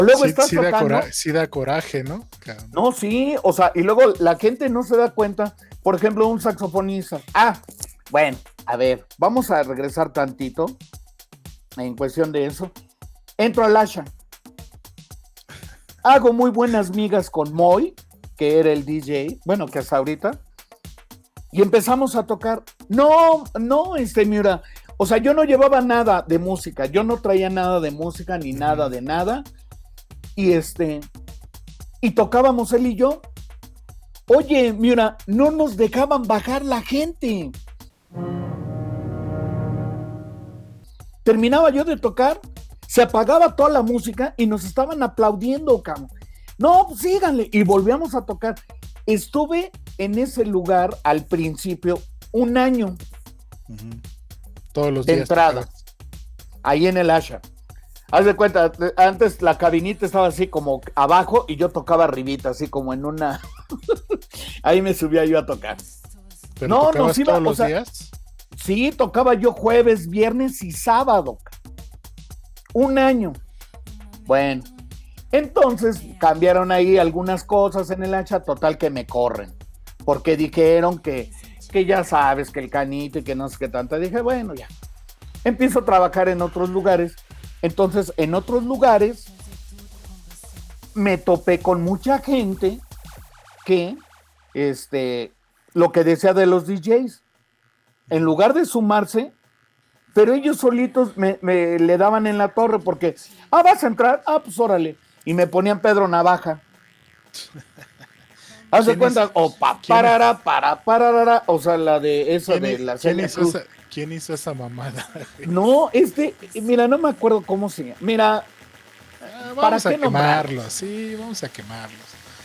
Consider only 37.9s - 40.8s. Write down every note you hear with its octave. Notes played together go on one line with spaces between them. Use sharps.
F2 A2 C#3 F3
B1 G2 A#2 D#3 F#3